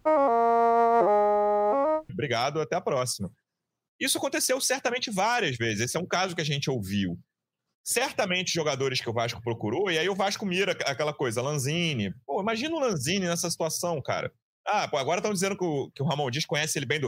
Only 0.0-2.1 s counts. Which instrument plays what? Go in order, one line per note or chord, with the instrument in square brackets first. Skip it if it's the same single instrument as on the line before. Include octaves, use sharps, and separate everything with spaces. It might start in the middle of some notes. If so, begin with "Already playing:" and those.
[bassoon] D#4
C#4
A#3
F3
G#3
C#4
D#4